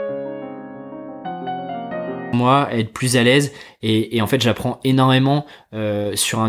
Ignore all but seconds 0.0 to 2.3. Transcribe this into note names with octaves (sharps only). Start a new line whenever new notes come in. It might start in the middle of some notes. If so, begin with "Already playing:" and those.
Already playing: G#3 C#5
C#3
D#4
C4
G#3
C#3
D#4
C4
F3 F#5
C3
F#5
C#4
F5
A#3
F3 D#5
C3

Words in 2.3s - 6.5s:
moi, à être plus à l'aise. Et, en fait, j'apprends énormément sur un